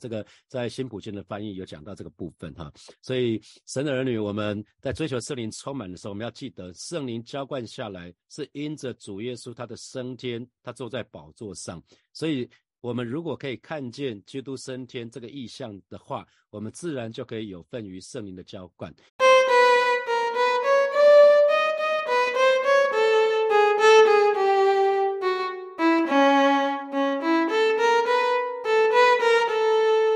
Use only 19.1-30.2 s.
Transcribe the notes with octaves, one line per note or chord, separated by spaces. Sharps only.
C5
B4
A#4
B4
C#5
D5
D#5
D#5
B4
C5
C#5
A4
G#4
A4
G#4
G4
F#4
E4
C#4
C#4
E4
A4
A#4
B4
A4
B4
A#4
A4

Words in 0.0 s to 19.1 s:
这个在新普经的翻译有讲到这个部分哈，所以神的儿女我们在追求圣灵充满的时候，我们要记得圣灵浇灌下来是因着主耶稣他的升天，他坐在宝座上，所以。我们如果可以看见基督升天这个意象的话，我们自然就可以有份于圣灵的浇灌。